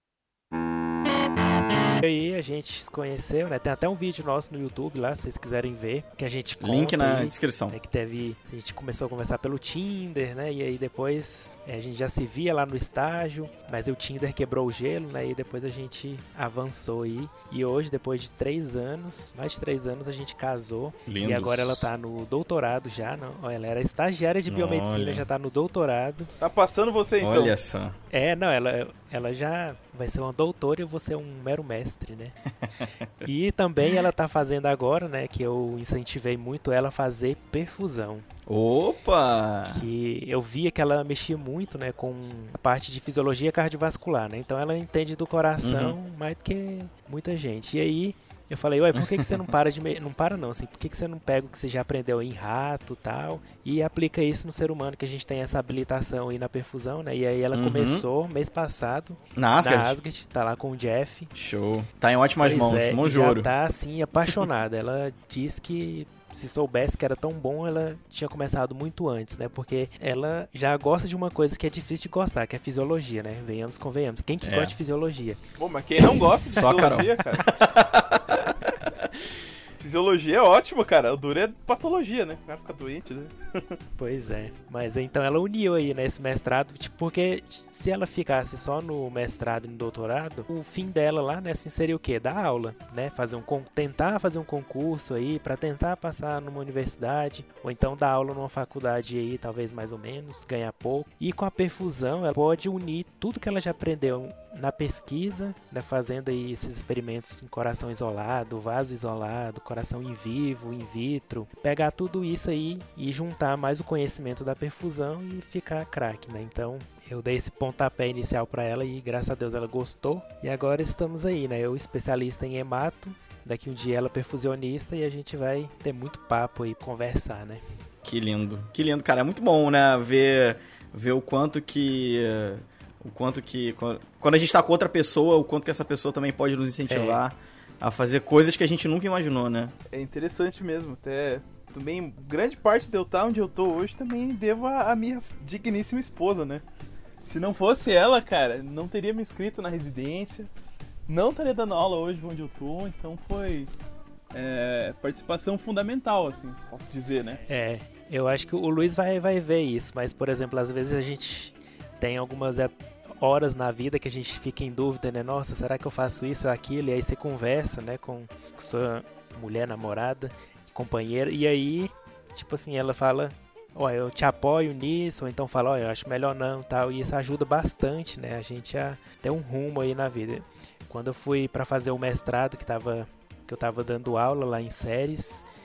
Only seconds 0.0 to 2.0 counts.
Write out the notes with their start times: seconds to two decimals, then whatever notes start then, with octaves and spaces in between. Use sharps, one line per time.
0.52 E2
1.05 D4 C#5
1.36 F2 A2
1.70 C#3 G#3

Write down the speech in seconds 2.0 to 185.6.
aí a gente se conheceu, né? Tem até um vídeo nosso no YouTube lá, se vocês quiserem ver, que a gente Link na aí, descrição. Né, que teve, a gente começou a conversar pelo Tinder, né? E aí depois a gente já se via lá no estágio, mas o Tinder quebrou o gelo, né? E depois a gente avançou aí. E hoje, depois de três anos, mais de três anos, a gente casou. Lindos. E agora ela tá no doutorado já, não? Ela era estagiária de biomedicina, Olha. já tá no doutorado Tá passando você então. Olha só. É, não, ela, ela já vai ser uma doutora e eu vou ser um mero mestre, né? e também ela tá fazendo agora, né, que eu incentivei muito ela a fazer perfusão. Opa! Que eu via que ela mexia muito, né, com a parte de fisiologia cardiovascular, né? Então ela entende do coração uhum. mais do que muita gente. E aí eu falei, ué, por que, que você não para de. Me... Não para não, assim, por que, que você não pega o que você já aprendeu em rato tal e aplica isso no ser humano, que a gente tem essa habilitação aí na perfusão, né? E aí ela uhum. começou mês passado. Na Asgard? Na Asgard, tá lá com o Jeff. Show. Tá em ótimas pois mãos, é, Monjoro. Já tá, assim, apaixonada. ela diz que se soubesse que era tão bom, ela tinha começado muito antes, né? Porque ela já gosta de uma coisa que é difícil de gostar, que é fisiologia, né? Venhamos, convenhamos. Quem que é. gosta de fisiologia? Bom, mas quem não gosta de Só fisiologia, cara? Fisiologia é ótimo, cara. O duro é patologia, né? O cara fica doente, né? pois é. Mas então ela uniu aí nesse mestrado, tipo, porque se ela ficasse só no mestrado e no doutorado, o fim dela lá, né, assim, seria o quê? Dar aula, né? Fazer um tentar fazer um concurso aí para tentar passar numa universidade, ou então dar aula numa faculdade aí, talvez mais ou menos, ganhar pouco. E com a perfusão, ela pode unir tudo que ela já aprendeu na pesquisa, né, fazendo aí esses experimentos em coração isolado, vaso isolado, coração in vivo, in vitro, pegar tudo isso aí e juntar mais o conhecimento da perfusão e ficar craque, né? Então, eu dei esse pontapé inicial para ela e graças a Deus ela gostou. E agora estamos aí, né? Eu especialista em hemato, daqui um dia ela perfusionista e a gente vai ter muito papo aí, conversar, né? Que lindo, que lindo, cara. É muito bom, né? Ver, ver o quanto que o quanto que. Quando a gente está com outra pessoa, o quanto que essa pessoa também pode nos incentivar é. a fazer coisas que a gente nunca imaginou, né? É interessante mesmo. Até também, grande parte de eu estar onde eu tô hoje também devo a, a minha digníssima esposa, né? Se não fosse ela, cara, não teria me inscrito na residência, não estaria dando aula hoje onde eu tô, então foi é, participação fundamental, assim, posso dizer, né? É, eu acho que o Luiz vai, vai ver isso, mas, por exemplo, às vezes a gente tem algumas horas na vida que a gente fica em dúvida, né? Nossa, será que eu faço isso ou aquilo? E aí você conversa, né, com sua mulher, namorada, companheira, e aí, tipo assim, ela fala, ó, eu te apoio nisso, ou então fala, ó, eu acho melhor não, tal, e isso ajuda bastante, né, a gente a ter um rumo aí na vida. Quando eu fui para fazer o mestrado, que tava que eu tava dando aula lá em séries,